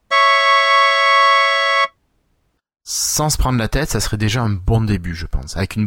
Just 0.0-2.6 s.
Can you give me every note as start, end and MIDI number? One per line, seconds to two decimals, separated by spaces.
0.11 1.84 73
0.11 1.84 76
0.11 1.84 85